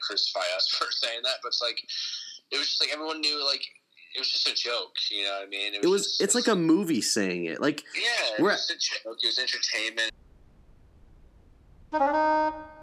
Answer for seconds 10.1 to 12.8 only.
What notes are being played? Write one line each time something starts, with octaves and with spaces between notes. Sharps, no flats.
D#4
C#4
D4
D#4